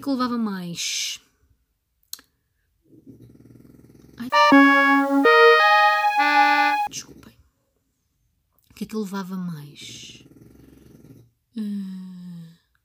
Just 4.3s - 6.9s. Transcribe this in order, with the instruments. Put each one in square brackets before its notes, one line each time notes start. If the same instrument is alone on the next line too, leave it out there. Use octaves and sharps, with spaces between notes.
[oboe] D5 [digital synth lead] A#5
[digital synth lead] C#4 [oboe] C#5
[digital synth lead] A#4 [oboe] D#5
[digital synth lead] G#5
[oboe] D4